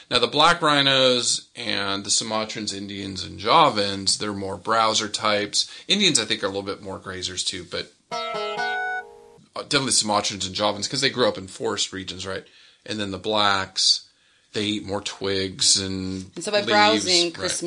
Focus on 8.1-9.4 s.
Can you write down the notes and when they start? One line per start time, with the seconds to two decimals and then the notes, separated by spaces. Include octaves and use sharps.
8.12 A#3 E5
8.34 G#3
8.57 A#3 F#5